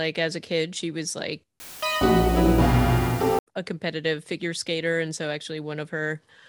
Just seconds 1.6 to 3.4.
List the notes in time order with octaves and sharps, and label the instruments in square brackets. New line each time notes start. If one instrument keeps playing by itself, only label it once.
[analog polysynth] D#5 B5
[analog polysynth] A#1 [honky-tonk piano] F#4 F#5
[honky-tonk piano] F#3 E4 B4
F2 B2 F5
C4 G4 A4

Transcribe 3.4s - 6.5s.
a competitive figure skater. And so actually one of her